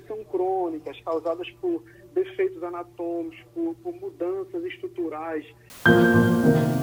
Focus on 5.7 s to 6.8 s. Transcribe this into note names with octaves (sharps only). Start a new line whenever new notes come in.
A#2 F3 A#3 G6
A#2 F3 A#3
C3 D#3 A#3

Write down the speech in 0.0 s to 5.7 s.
são crônicas, causadas por defeitos anatômicos, por, por mudanças estruturais